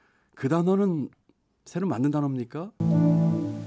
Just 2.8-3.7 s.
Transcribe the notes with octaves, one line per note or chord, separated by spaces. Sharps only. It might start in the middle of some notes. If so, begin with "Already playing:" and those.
Already playing: A2 E3
D4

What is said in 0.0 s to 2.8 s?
그 단어는 새로 만든 단어입니까?